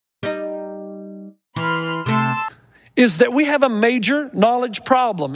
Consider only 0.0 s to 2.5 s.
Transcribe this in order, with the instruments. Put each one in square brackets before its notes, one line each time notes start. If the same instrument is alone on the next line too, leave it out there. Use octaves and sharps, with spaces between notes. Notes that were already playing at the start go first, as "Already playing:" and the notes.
[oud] G3 D#4
[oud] E3 [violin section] B5 C6 F6
[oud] C3 A3 [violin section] A5 C6 E6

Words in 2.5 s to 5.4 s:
is that we have a major knowledge problem.